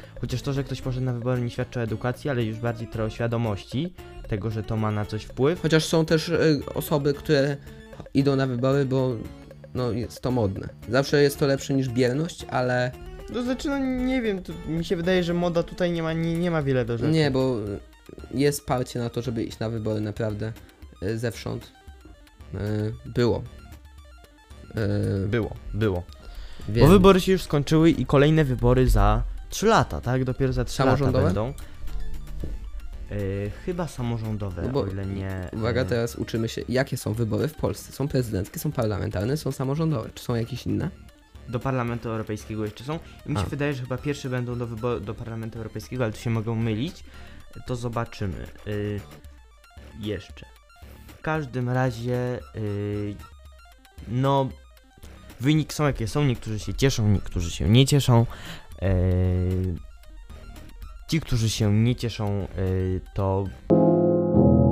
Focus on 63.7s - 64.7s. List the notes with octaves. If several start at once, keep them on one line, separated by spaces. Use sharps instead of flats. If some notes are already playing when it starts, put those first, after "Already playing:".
Already playing: G#2 E3 G#3 C4 F4
E1 E2 C#3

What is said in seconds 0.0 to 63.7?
chociaż to, że ktoś poszedł na wybory nie świadczy o edukacji, ale już bardziej trochę o świadomości tego, że to ma na coś wpływ. Chociaż są też e, osoby, które idą na wybory, bo no, jest to modne. Zawsze jest to lepsze niż bierność, ale To znaczy, no nie wiem, to mi się wydaje, że moda tutaj nie ma, nie, nie ma wiele do rzeczy. nie, bo jest parcie na to, żeby iść na wybory naprawdę e, zewsząd. E, Było. E, Było, było. Bo Wiem. wybory się już skończyły i kolejne wybory za 3 lata, tak? Dopiero za 3 lata będą. Yy, chyba samorządowe, No bo- o ile nie. Uwaga, yy, teraz uczymy się, jakie są wybory w Polsce. Są prezydenckie, są parlamentarne, są samorządowe. Czy są jakieś inne? Do Parlamentu Europejskiego jeszcze są. I mi się A. wydaje, że chyba pierwsze będą do, wybo- do Parlamentu Europejskiego, ale tu się mogą mylić. To zobaczymy. Yy, jeszcze. W każdym razie, yy, no, wyniki są jakie są. Niektórzy się cieszą, niektórzy się nie cieszą. Yy, ci, którzy się nie cieszą, yy, to